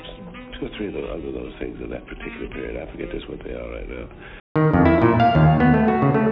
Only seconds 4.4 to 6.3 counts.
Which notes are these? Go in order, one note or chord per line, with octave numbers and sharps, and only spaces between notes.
D#3
F2
E4
A#2
F5
D#2
B3
A3
F#4
C#3
A3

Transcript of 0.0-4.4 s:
two or three other those things in that particular period. I forget just what they are right now